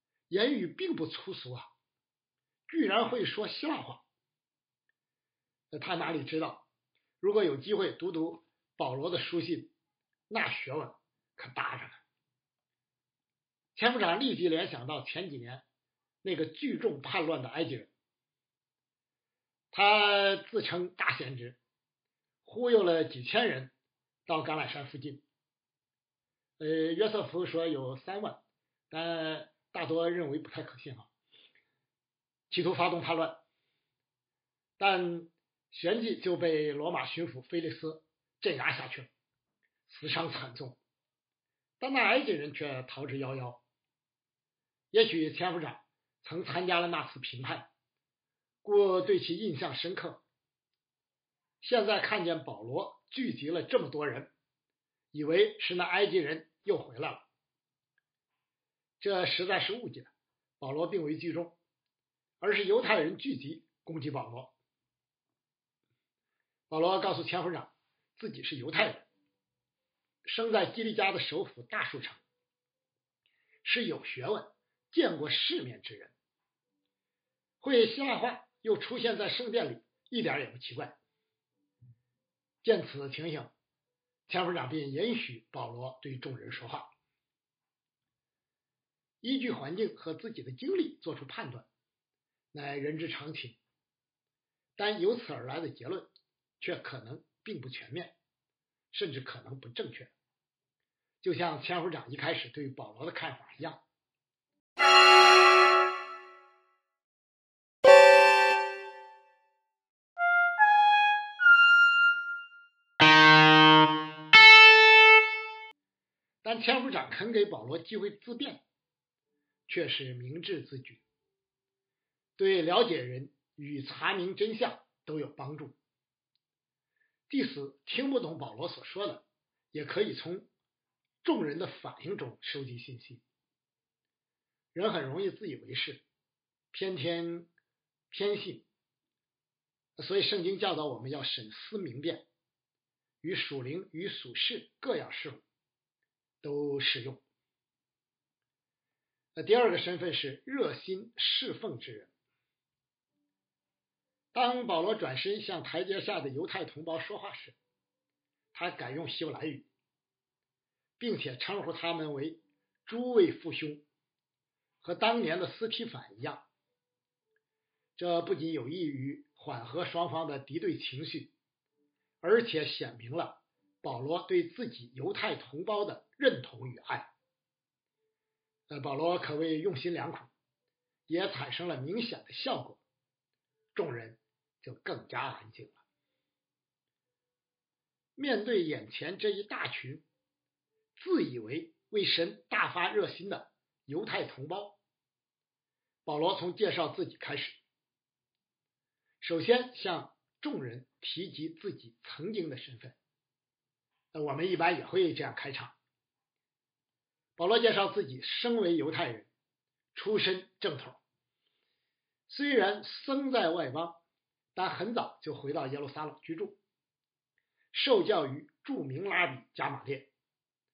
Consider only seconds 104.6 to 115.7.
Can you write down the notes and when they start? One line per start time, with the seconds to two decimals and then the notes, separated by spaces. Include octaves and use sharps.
104.81 C#4 F#4 D5 E5 G#5 F6
107.85 G4 C5 C#5 A5
110.19 F5
110.60 G#5
111.42 F6
113.01 D#3
114.35 A4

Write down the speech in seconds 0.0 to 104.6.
言语并不粗俗啊，居然会说希腊话。那他哪里知道，如果有机会读读保罗的书信，那学问可大着呢。前部长立即联想到前几年那个聚众叛乱的埃及人，他自称大先知，忽悠了几千人到橄榄山附近。呃，约瑟夫说有三万，但大多认为不太可信哈，企图发动叛乱，但旋即就被罗马巡抚菲利斯镇压下去了，死伤惨重。但那埃及人却逃之夭夭。也许千夫长曾参加了那次评判，故对其印象深刻。现在看见保罗聚集了这么多人，以为是那埃及人又回来了，这实在是误解。保罗并未聚众，而是犹太人聚集攻击保罗。保罗告诉千夫长，自己是犹太人，生在基利家的首府大树城，是有学问、见过世面之人，会希腊话，又出现在圣殿里，一点也不奇怪。见此情形，千夫长便允许保罗对众人说话，依据环境和自己的经历做出判断，乃人之常情。但由此而来的结论却可能并不全面，甚至可能不正确。就像千夫长一开始对保罗的看法一样，